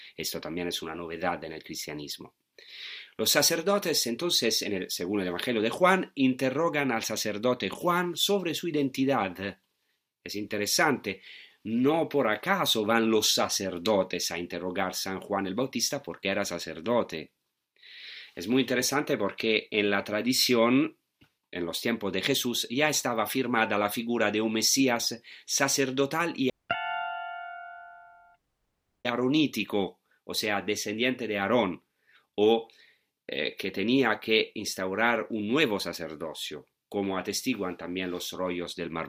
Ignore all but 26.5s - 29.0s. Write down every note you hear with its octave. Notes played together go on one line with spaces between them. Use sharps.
F5 F#5 A5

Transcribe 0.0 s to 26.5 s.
Esto también es una novedad en el cristianismo. Los sacerdotes, entonces, en el, según el Evangelio de Juan, interrogan al sacerdote Juan sobre su identidad. Es interesante, no por acaso van los sacerdotes a interrogar a San Juan el Bautista porque era sacerdote. Es muy interesante porque en la tradición, en los tiempos de Jesús, ya estaba firmada la figura de un Mesías sacerdotal y